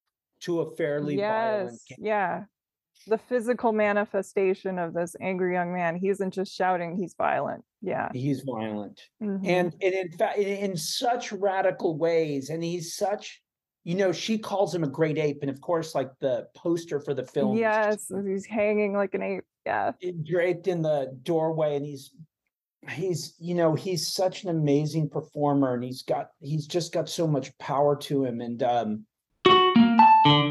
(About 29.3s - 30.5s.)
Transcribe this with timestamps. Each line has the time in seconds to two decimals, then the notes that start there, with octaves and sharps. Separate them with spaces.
29.46 F#4
29.76 A#3
29.99 A5
30.25 D3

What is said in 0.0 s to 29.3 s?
to a fairly violent game. yeah. The physical manifestation of this angry young man. He isn't just shouting, he's violent. Yeah. he's violent Mhm. and, and in fact in, in such radical ways and he's such you know she calls him a great ape and of course like the poster for the film yes, he's hanging like an ape. Yeah. draped in the doorway and he's he's you know he's such an amazing performer and he's got he's just got so much power to him and um